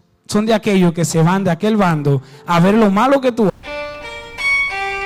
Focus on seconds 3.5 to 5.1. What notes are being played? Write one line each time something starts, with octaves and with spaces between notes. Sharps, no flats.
D4
A#4
C#6
G4